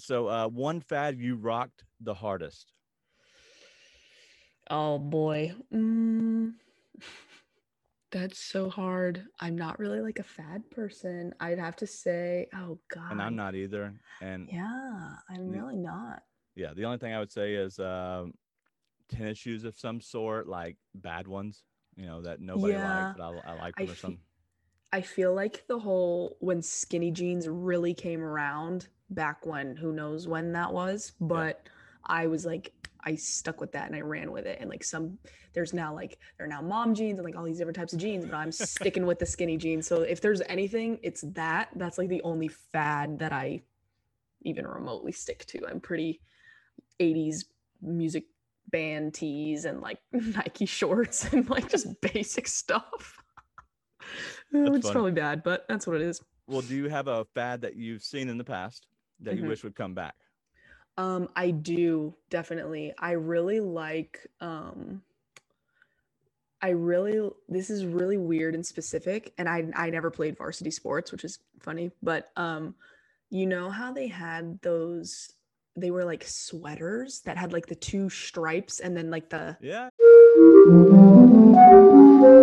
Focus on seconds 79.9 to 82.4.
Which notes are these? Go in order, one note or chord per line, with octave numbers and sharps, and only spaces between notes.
A#4
E4
G4
F3
G3
B3
A3
F#5
G4
C#4
C5